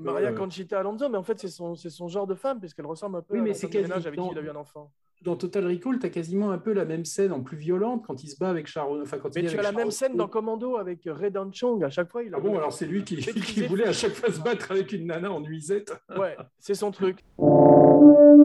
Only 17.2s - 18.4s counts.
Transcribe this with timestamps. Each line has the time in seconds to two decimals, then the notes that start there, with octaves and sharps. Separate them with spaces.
17.40 A1 F2 D3
18.00 D4